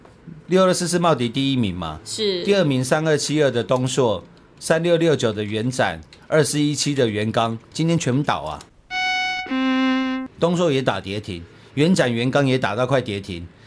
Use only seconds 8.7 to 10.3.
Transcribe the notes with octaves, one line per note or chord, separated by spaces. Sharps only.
F#5
C4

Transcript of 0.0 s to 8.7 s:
六二四四茂迪第一名嘛，是第二名三二七二的东硕，三六六九的元展，二四一七的元刚，今天全部倒啊！